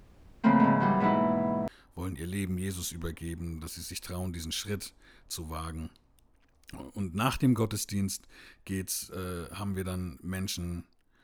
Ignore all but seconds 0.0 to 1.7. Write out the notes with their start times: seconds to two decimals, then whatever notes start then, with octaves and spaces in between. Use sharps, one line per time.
0.44 C#3 E3 F3 A3 A#3 C4
0.60 G#2 C#3
0.80 E3 F#3 G3
1.00 G#2 B2 E3 D#4 E4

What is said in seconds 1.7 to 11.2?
wollen ihr Leben Jesus übergeben, dass sie sich trauen, diesen Schritt zu wagen. Und nach dem Gottesdienst geht's, äh, haben wir dann Menschen